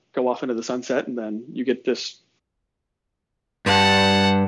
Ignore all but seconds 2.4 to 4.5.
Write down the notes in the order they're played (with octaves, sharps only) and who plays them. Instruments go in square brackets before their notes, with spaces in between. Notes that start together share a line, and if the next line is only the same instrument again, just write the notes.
[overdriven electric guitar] G2 [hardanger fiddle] F#5 A5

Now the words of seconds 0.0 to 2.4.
go off into the sunset, and then you get this